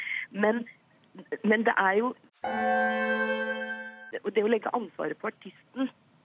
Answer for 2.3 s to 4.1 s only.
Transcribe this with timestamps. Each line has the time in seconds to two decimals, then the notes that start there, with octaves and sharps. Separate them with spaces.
2.44 A3 A4 C5 F#5 G6